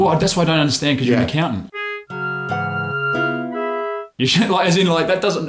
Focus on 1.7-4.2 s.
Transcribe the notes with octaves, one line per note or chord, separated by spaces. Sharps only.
G#4
C#3 F#3 F6
G#2 E3 F#5
B3 E4 F4
G#4 E5 B5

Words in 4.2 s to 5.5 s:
You should like, as in, like that doesn't.